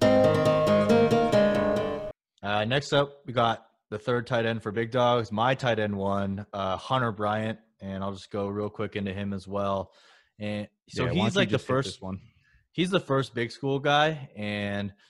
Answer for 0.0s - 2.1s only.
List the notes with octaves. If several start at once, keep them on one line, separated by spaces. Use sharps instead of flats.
G#2 C4
D#3
C4
D#3
G#2 G#3
D#3 A#3
D#3 A#3
D3 G#3
G2
D3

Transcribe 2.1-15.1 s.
Uh, next up, we got the third tight end for Big Dogs. My tight end one, uh, Hunter Bryant, and I'll just go real quick into him as well. And so Yeah, he's like the first one. He's the first big school guy, and